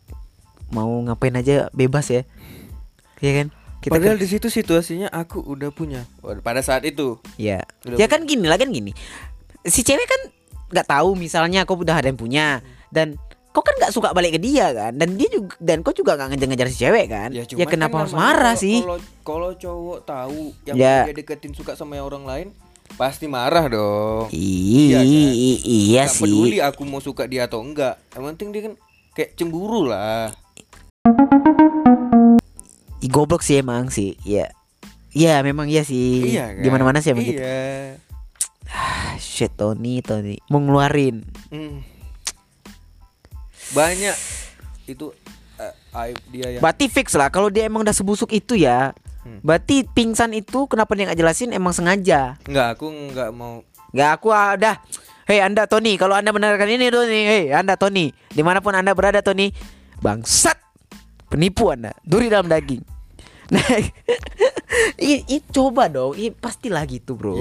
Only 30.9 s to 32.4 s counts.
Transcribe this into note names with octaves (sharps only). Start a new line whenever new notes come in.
A#3
C#4
C#4
D#4
D#4
B3
A#3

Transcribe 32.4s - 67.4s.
Ih, Goblok sih emang sih. Iya. Iya memang iya sih. Iya kan? Di mana-mana sih emang gitu. Iya. Ah, shit Tony Tony mau ngeluarin. Hmm. Banyak itu eh, aib dia yang Berarti fix lah kalau dia emang udah sebusuk itu ya. Hmm. Berarti pingsan itu kenapa dia nggak jelasin emang sengaja. Enggak, aku enggak mau Nggak aku ada. Hei Anda Tony, kalau Anda benarkan ini Tony, hei Anda Tony, di mana pun Anda berada Tony, bangsat, penipu Anda, duri dalam daging. Nah, i, i- coba dong, i, pastilah gitu bro.